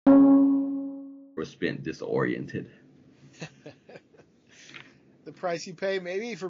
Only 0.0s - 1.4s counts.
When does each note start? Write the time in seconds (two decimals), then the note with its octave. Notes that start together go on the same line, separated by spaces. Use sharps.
0.07 C#4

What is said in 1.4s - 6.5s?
was spent disoriented? the price you pay maybe for